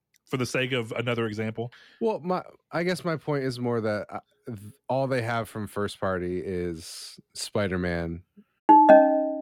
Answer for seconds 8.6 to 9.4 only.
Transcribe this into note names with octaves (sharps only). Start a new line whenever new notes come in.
D#4
C#4 D#5